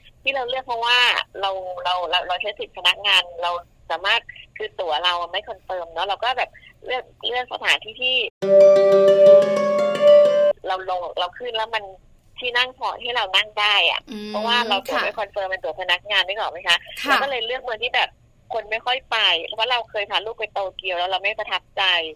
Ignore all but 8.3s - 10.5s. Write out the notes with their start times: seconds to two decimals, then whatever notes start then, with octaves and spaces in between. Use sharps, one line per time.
8.42 G3
8.60 D6
8.76 G4
8.92 G3
9.08 D5
9.26 G#3
9.42 C#5
9.56 C#5
9.78 F5
9.95 D5
10.07 B5
10.25 C5